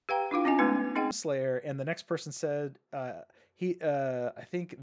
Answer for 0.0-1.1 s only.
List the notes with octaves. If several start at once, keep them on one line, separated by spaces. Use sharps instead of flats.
G4 B4 F5 G5 A#5
D4 E4 F4 F5
C4 C#4 F4 D#5 G#5
G#3 A3 B3 D#4 B4
C4 D#4 G#4 D#5 F#5 G5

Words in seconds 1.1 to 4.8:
slayer and the next person said uh he uh i think